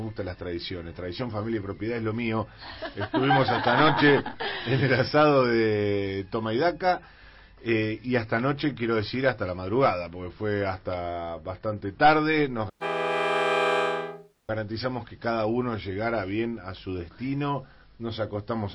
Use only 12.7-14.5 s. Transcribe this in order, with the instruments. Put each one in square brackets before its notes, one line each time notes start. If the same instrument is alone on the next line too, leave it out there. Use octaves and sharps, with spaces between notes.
[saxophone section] E3 B3 G4 G#4 D#5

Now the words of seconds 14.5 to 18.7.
garantizamos que cada uno llegara bien a su destino, nos acostamos